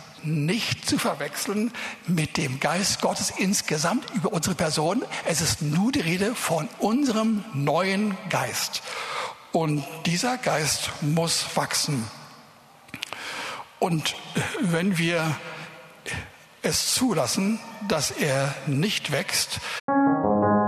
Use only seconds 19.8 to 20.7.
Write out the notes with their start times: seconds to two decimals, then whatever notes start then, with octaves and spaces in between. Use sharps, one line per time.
19.88 C#4
20.07 D#3
20.24 G#2
20.42 G#3